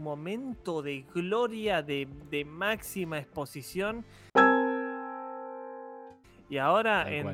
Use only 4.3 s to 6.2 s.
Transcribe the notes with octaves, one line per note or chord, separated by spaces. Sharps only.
C4 A#4 G#5 A5 E6 G#6